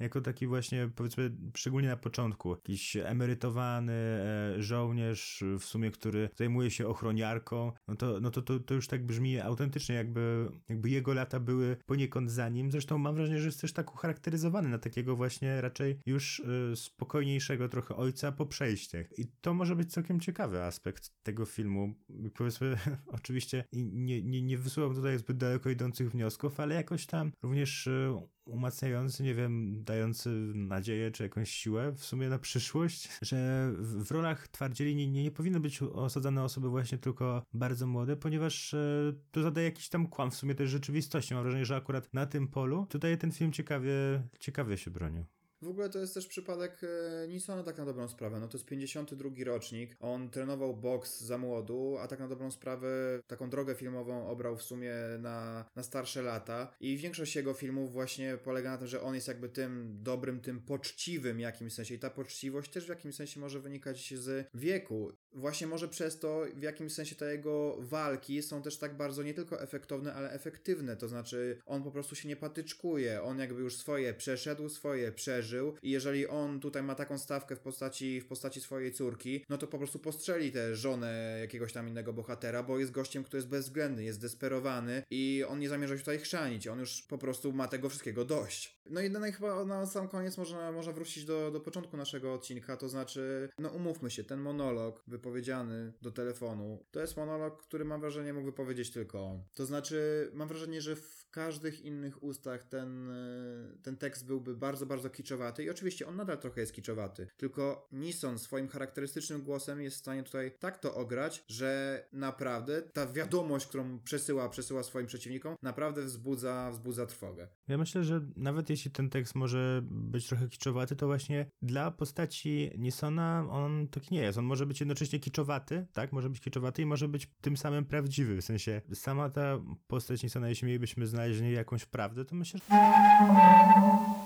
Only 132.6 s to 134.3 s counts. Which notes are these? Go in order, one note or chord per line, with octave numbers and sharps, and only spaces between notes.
G#3 G#5
A5
G#5
G#5
G#3
G3 A5
F#3
G3
G#3
G3
G#3